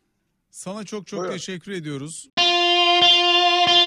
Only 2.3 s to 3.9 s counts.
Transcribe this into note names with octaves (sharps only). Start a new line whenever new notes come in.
F4
F4
F4